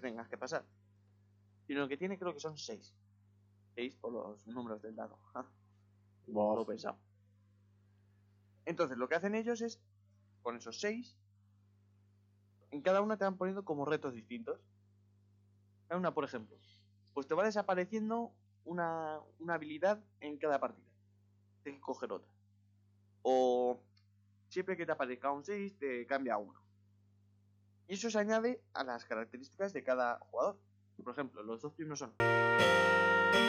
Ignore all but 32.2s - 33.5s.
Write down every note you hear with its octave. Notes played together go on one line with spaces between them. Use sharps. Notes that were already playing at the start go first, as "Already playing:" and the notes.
Already playing: A#2 A#3 G4 A#4
G2 F3 C4
G3 A#3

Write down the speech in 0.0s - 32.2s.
tengas que pasar. Sino que tiene creo que son seis. Seis por los números del dado. Ja. Lo pensado. Entonces, lo que hacen ellos es, con esos seis, en cada una te van poniendo como retos distintos. En una, por ejemplo, pues te va desapareciendo una, una habilidad en cada partida. Tienes que coger otra. O siempre que te aparezca un 6, te cambia a uno. Y eso se añade a las características de cada jugador. Por ejemplo, los dos primeros son,